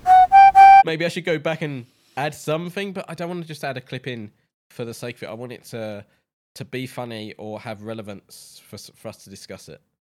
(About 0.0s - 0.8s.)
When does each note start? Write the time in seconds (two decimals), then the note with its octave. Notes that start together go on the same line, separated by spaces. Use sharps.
0.07 F#5
0.32 G5
0.55 G5